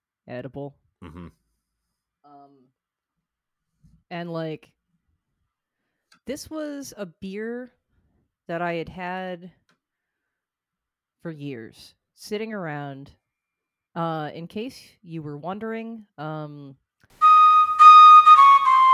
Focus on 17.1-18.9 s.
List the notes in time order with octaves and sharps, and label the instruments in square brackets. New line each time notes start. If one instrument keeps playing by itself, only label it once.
[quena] D#6
D#6
D#6
C#6
C6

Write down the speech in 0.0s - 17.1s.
edible. hmm Um and like this was a beer that I had had for years sitting around. Uh in case you were wondering, um